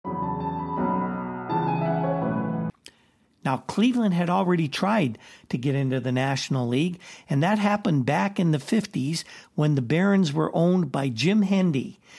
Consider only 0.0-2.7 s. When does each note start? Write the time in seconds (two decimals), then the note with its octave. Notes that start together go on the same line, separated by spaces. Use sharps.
0.04 E2 C#3 F#3 B5
0.22 A5
0.40 A5
0.59 B5
0.76 B1 B2 F#3 B5
1.49 C#2 C#3 E3 A5
1.67 G#5
1.81 E5
1.86 F#5
2.03 C#5
2.21 B1 A2 E3 B4